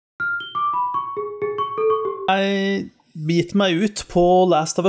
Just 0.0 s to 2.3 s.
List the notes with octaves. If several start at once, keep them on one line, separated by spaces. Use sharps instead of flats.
F6
G7
D6
B5
C#6
G#4
G#4
C#6
A4
C#6
G4